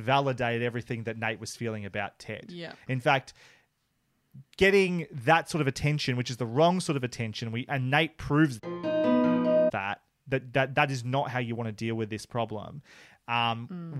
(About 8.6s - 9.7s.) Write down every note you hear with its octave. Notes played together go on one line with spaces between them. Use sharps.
F3
D#4
B3
F3
D#4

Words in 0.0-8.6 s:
validated everything that Nate was feeling about Ted. Yeah. In fact, getting that sort of attention, which is the wrong sort of attention, we and Nate proves